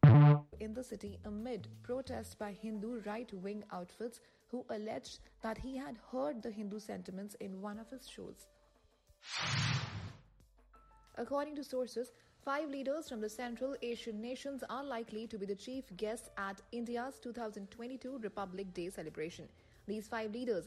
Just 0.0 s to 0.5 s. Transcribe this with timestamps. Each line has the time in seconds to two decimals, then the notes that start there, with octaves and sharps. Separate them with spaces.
0.03 D3
0.09 A2
0.14 D3